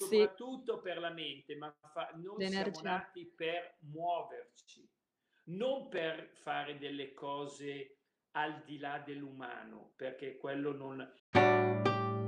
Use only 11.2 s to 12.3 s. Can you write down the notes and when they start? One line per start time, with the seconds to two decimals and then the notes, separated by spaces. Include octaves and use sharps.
11.35 A2 G3 D4 F#4
11.85 G4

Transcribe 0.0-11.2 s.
Soprattutto per la mente, ma fa- noi L'energia. siamo nati per muoverci, non per fare delle cose al di là dell'umano, perché quello non...